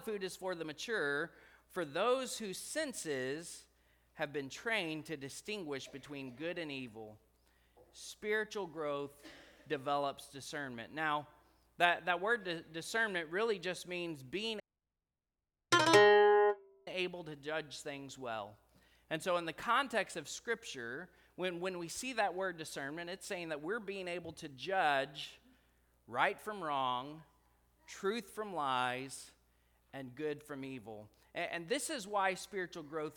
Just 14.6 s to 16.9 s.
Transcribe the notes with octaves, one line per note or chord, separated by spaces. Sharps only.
F4
D#4
E4
G#3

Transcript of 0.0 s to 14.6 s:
food is for the mature, for those whose senses have been trained to distinguish between good and evil. Spiritual growth develops discernment. Now, that, that word discernment really just means being